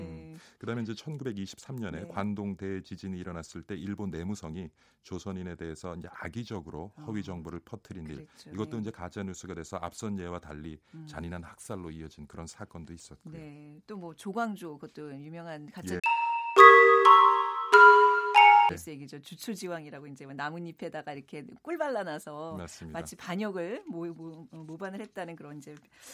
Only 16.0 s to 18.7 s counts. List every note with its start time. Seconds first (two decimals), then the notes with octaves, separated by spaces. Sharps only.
16.04 A#5 E7
16.56 G4 A#4 C#6 D#6 G#6 B6
17.05 A#5 C6 C#6 E6
17.72 G#4 B5 F6
18.35 G#5 A#5 C#7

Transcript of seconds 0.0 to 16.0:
음. 그다음에 이제 1923년에 관동 대지진이 일어났을 때 일본 내무성이 조선인에 대해서 이제 악의적으로 어. 허위 정보를 퍼뜨린 일. 그랬죠. 이것도 네. 이제 가짜 뉴스가 돼서 앞선 예와 달리 음. 잔인한 학살로 이어진 그런 사건도 있었고요. 네. 또 뭐 조광조 그것도 유명한 가짜 예.